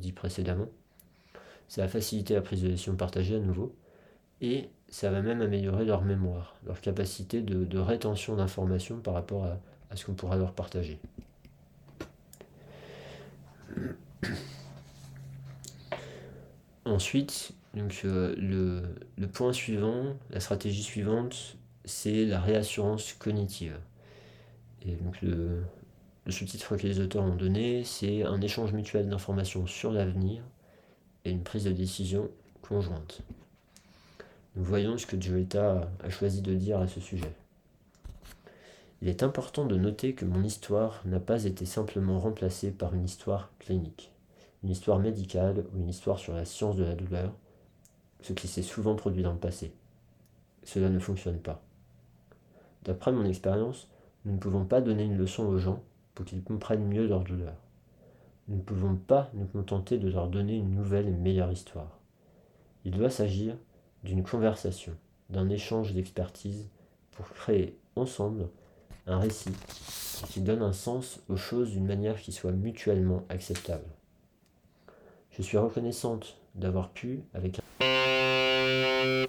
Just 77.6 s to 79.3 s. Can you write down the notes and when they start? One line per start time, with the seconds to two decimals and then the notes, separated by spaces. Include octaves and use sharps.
77.81 G4 C5